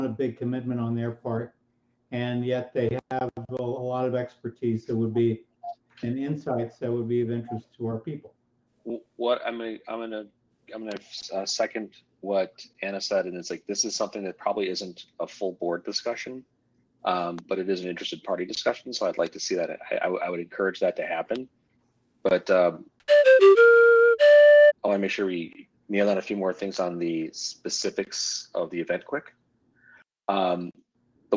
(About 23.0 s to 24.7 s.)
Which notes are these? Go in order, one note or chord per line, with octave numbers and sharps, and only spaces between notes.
D5
C5
G4
A#4
D5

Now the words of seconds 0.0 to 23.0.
a big commitment on their part, and yet they have a, a lot of expertise that would be and insights that would be of interest to our people. What I'm gonna I'm gonna I'm gonna uh, second what Anna said, and it's like this is something that probably isn't a full board discussion, um, but it is an interested party discussion. So I'd like to see that. I, I, would encourage that to happen. But um,